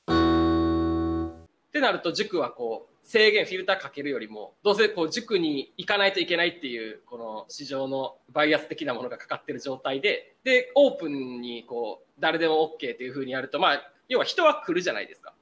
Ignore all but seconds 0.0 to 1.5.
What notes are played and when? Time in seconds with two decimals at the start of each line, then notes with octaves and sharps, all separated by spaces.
0.08 E2 F#4